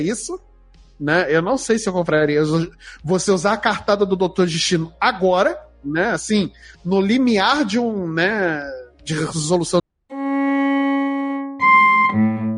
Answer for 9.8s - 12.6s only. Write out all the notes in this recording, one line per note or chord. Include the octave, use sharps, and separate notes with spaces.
C#4
C6
A2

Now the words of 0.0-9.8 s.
isso. Né? Eu não sei se eu compraria. Você usar a cartada do Doutor Destino agora, né? Assim, no limiar de um, né? De resolução